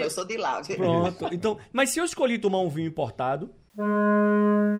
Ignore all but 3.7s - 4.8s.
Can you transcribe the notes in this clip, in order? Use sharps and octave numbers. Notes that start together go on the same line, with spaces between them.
G#3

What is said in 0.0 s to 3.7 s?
Se... Eu sou de lá. Pronto. Então, mas se eu escolhi tomar um vinho importado,